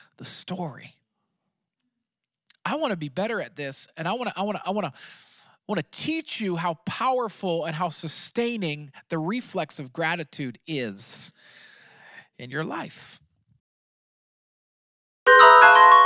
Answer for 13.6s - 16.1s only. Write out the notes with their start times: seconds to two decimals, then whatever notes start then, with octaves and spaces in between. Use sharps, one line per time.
15.27 G#4 B4 C6 G6 A#6 G7
15.39 B4 E5 A#5 B5 D#6 E6
15.61 F5 A5 C#6 F#6 G#6 D#7
15.75 C6 A#6
15.92 C#6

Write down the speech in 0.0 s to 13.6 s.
the story. I want to be better at this and I want to I want to I want to want to teach you how powerful and how sustaining the reflex of gratitude is in your life.